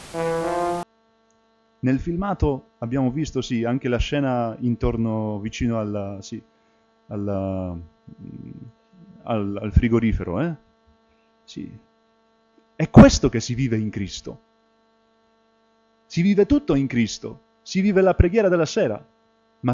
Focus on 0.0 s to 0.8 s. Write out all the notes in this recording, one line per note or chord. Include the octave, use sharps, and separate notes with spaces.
E3
F3